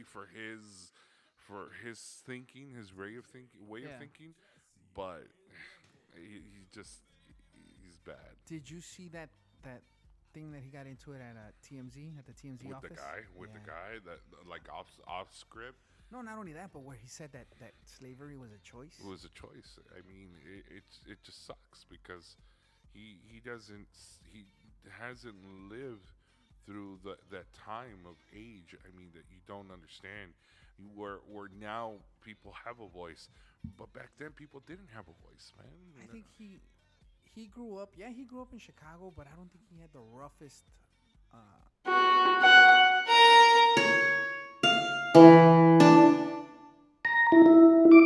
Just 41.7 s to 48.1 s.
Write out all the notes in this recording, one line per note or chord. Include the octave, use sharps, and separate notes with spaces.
F#4
F#5
A#4 A#5
C#5
F5
E3
D4
A#5
E4
E4
D6